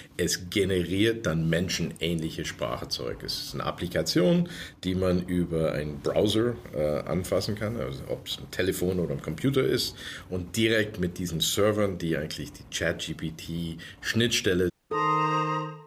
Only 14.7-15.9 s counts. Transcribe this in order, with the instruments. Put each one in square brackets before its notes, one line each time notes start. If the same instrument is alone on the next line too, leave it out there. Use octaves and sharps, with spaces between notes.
[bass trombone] D#3 [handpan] A4 [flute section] C5 A#5 [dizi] D#6